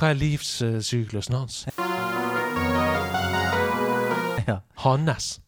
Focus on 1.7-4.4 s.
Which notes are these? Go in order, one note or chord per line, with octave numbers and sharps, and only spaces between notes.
F#3 F4
A#2
B3
D#3 A#4
F2 C#5
F#3 D#5
C#3 F5
F#2 F#5
G#3 A#5
A#3 B4
B2
B2
F3 A#4